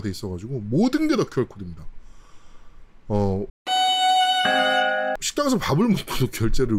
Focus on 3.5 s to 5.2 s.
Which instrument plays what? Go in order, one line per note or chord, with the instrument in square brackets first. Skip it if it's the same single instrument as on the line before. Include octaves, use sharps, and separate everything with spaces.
[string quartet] F#5
[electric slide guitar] G#3 C4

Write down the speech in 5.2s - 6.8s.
식당에서 밥을 먹고도 결제를